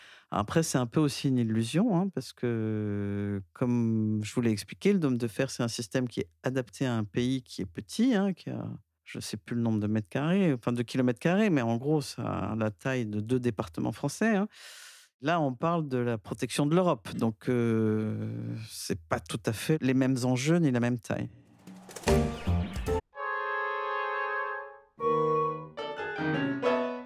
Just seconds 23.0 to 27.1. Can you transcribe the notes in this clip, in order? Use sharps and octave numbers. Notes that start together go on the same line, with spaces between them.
G#4 A4 C5 C#5 G#5
D#2 A#4 B4 C#6
A4 D5
G#4 A5 F#6
F2 D#3 G5
A2 C3 C#4
B3 B4 C#5 D#5 E5 A5